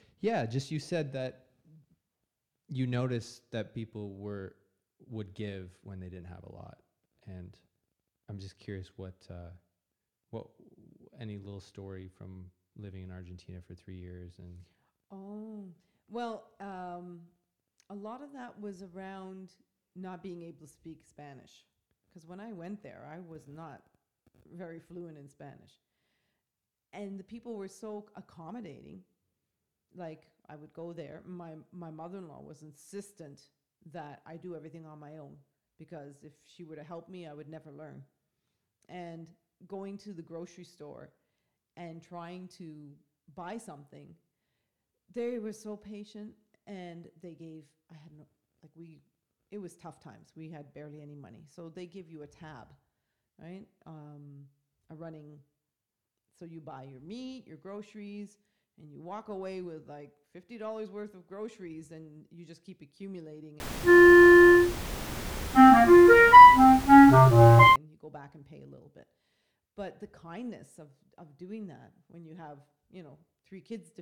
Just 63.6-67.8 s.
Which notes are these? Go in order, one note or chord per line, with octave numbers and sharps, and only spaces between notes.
F4
C4
A#3
F4
A#4
B5
C4
C#4
C3
A#2
C6